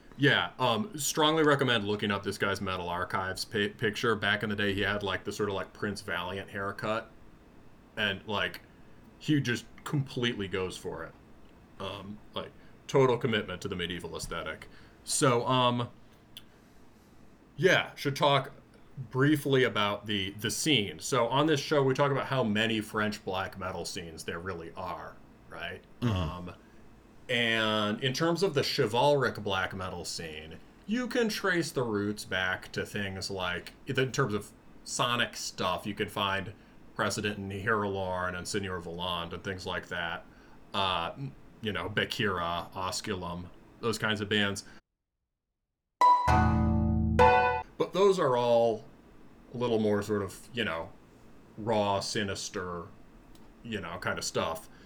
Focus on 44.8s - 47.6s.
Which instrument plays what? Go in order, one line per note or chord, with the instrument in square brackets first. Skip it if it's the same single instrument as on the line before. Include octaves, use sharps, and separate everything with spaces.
[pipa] B5
[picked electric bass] E1 A2 [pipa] D4 F#4 G#4
[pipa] F#3 [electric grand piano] B4 A5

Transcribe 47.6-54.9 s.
But those are all a little more sort of, you know, raw, sinister, you know, kind of stuff.